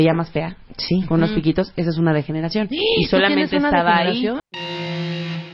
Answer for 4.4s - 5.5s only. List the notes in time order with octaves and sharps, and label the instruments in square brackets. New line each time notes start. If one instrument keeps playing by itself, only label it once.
[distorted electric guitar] E3 A#5 [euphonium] F3